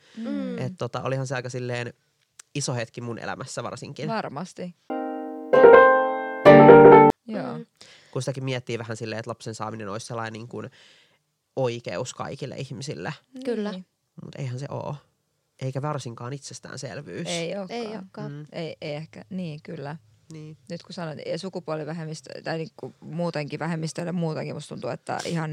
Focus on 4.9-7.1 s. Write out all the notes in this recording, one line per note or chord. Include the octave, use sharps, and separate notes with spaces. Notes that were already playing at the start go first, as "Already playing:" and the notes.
Already playing: C4 D#4 A#4 F5
A3 C4 D#4 C5
A#4
C5
D3 G3 A#3 D5
A4
A#4
A#4
A4